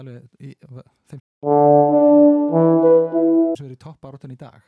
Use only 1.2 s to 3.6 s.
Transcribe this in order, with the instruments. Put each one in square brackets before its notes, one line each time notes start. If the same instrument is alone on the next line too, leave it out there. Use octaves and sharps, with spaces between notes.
[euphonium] D3
D4
E3
B4
E4